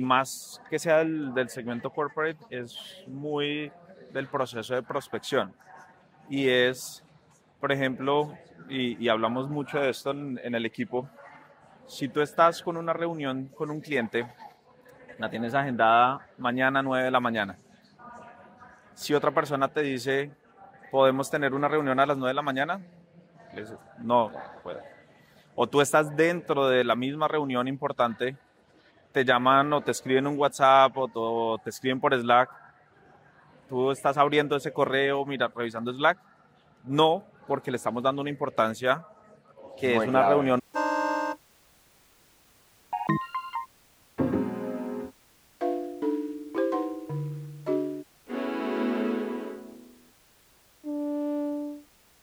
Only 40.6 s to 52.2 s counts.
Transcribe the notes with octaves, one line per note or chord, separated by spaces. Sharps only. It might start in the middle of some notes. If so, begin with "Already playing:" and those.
D4 D#4 C5
F#5 G#5 A#5
D#3 G#3 E4 C6 A#6
F6
C6
A#5 C6
B2 D#3 F3 A#3 C4 C#4
B2 F#3 G#3 C4 D#4
D4 F4 B4 E5 F5
D4 D#4 A4
E4 G4 C5
D#4 B4 F#5 C6
D3
D4 F#4 G#4 D#5
A3 B3 C#4 E4 F#4 G#4
D4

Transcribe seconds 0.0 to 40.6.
y más que sea del, del segmento corporate, es muy del proceso de prospección. Y es, por ejemplo, y, y hablamos mucho de esto en, en el equipo, si tú estás con una reunión con un cliente, la tienes agendada mañana 9 de la mañana. Si otra persona te dice, ¿podemos tener una reunión a las 9 de la mañana? No, puedo o tú estás dentro de la misma reunión importante, te llaman o te escriben un WhatsApp o te escriben por Slack, tú estás abriendo ese correo, mira, revisando Slack, no, porque le estamos dando una importancia que Muy es una reunión